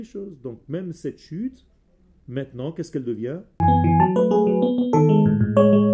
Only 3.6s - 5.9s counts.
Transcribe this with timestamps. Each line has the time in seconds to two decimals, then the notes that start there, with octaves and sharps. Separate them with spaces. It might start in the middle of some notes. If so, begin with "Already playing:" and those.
Already playing: F#2 E3 G#5
3.68 B3
3.84 E3
4.00 F#3 A5
4.16 A3 B4
4.31 A3 G#4
4.47 F#3
4.62 B3
4.78 B3
4.93 D#3 A4
5.09 G#3
5.26 A2
5.41 A2
5.57 G#3 C#5
5.73 G#3